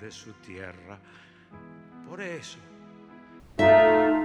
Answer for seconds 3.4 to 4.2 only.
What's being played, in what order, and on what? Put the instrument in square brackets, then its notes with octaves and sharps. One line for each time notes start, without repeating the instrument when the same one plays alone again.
[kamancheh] A3 [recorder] D#4 [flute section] F4 A4 [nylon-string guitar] E5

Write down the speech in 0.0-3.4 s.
de su tierra. Por eso